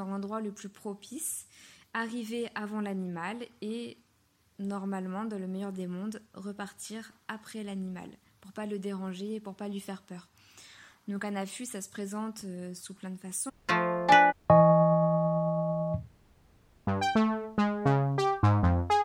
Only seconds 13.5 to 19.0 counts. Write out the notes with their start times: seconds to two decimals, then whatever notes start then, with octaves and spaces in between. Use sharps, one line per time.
13.69 F3 A3 F4
14.09 D4 B4 G#5
14.50 E3 D#5 G#5 C#6
16.87 G2
17.01 G5
17.15 A3
17.58 G#3
17.85 C#3
18.18 G4
18.43 G#2
18.63 F2
18.90 G#4